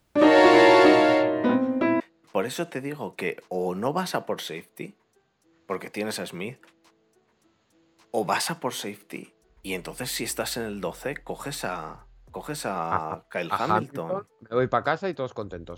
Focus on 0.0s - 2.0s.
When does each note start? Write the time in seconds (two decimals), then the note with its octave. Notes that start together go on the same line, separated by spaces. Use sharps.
0.15 D4
0.21 D#4 F#4 A#4 C#5 F5 A5
0.44 F4
0.53 E4
0.85 D#4
1.44 B3
1.49 C4
1.81 E4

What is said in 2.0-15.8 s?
Por eso te digo que o no vas a por safety, porque tienes a Smith, o vas a por safety, y entonces si estás en el 12, coges a, coges a, A- Kyle A Hamilton, me voy para casa y todos contentos.